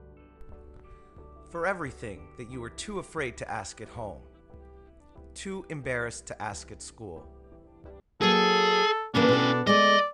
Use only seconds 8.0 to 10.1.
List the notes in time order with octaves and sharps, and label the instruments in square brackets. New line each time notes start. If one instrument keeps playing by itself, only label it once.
[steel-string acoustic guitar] F#3 A#3 [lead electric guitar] G#4 [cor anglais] A4
[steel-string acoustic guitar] C#3 E3 A#3 [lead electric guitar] C#4 E4 [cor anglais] D4
[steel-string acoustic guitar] B2 A4
[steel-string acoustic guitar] G#3 A3 [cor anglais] D5 [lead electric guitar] D#5